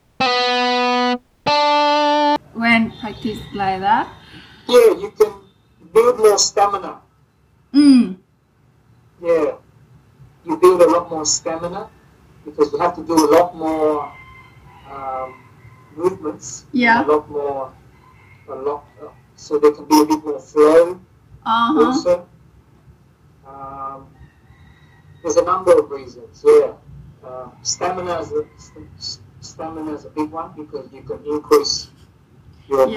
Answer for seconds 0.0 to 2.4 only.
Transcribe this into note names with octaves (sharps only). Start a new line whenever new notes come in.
C4
B3
D4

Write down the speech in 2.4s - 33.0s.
when practice like that. Yeah, you can build more stamina. Mm, Yeah, you build a lot more stamina because you have to do a lot more um, movements. Yeah. A lot more, a lot. Uh, so there can be a bit more flow uh huh. also. There's a number of reasons. Yeah, uh, stamina is a, st- stamina is a big one because you can increase your Yeah.